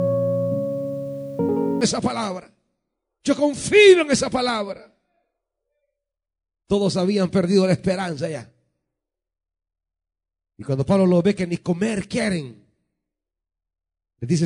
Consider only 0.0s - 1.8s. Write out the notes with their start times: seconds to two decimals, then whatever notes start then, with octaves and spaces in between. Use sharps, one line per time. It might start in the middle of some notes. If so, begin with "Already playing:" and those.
Already playing: A#2 F3 C4 C#5
0.51 C#3 G#3 C#4
1.38 G2 F3 A#3 C#4 A#4
1.49 G#4
1.57 A#4